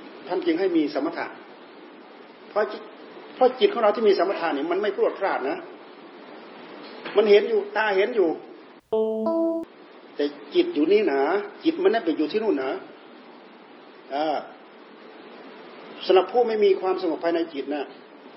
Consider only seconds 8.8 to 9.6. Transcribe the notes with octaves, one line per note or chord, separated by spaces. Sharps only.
A3
E4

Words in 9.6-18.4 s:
แต่จิตอยู่นี่นะจิตมันนั่นไปอยู่ที่นู่นนะอ่าสำหรับผู้ไม่มีความสงบภายในจิตนะ